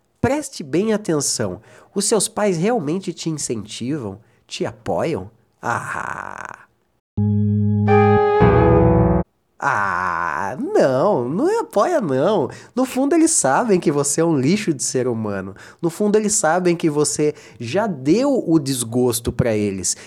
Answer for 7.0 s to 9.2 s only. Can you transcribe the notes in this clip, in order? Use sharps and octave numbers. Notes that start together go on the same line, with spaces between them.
G#2 G#3
G#4 D5 G5
B1 E2 A#2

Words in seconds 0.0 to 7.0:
Preste bem atenção. Os seus pais realmente te incentivam? Te apoiam? Ah!